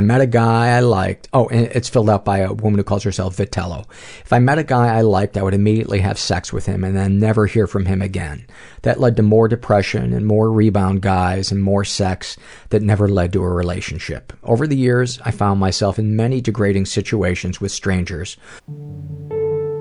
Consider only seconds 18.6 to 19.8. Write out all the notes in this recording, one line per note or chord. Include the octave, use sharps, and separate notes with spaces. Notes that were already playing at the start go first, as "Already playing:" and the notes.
D3
F#2
D3
F#2 A4
D3